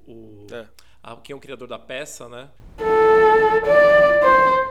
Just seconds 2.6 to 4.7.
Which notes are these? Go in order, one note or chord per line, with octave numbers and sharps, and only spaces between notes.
A4
D5
C5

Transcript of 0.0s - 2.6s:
o É. a- quem é o criador da peça, né?